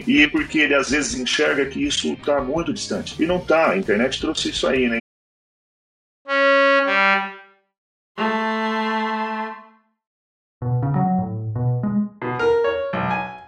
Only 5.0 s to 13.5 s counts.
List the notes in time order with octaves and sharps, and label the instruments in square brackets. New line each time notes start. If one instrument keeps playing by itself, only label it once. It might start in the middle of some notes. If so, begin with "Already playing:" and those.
[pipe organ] C#4
G3
[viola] A3 C6
[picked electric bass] B2
C#3
F#3
A2
B2
G#3
[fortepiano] B2
A#4
C#5
B1
G#5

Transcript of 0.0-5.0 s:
E porque ele às vezes enxerga que isso está muito distante. E não está. A internet trouxe isso aí, né?